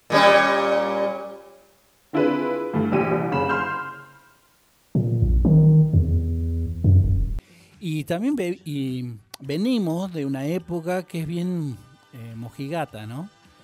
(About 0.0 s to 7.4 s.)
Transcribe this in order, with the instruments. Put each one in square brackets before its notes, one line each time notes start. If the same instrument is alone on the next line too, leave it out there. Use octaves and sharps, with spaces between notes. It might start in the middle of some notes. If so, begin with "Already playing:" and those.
[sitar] A#2 G3 C#4
[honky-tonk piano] C4 D4 E4 F4 G#4 B4
G2 E3 A3
A#1 E3 G4 D#7
C2
F#1 C#3 B5 E7
C6 F6 G6
[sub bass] A#2
A#1
D#3
E2
F#2
D#1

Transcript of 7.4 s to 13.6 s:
Y también y venimos de una época que es bien eh, mojigata, ¿no?